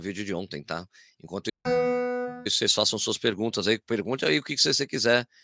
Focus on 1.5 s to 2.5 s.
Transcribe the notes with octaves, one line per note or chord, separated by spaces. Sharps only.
B3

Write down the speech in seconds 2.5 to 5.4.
isso, vocês façam suas perguntas aí, pergunte aí o que, que você quiser,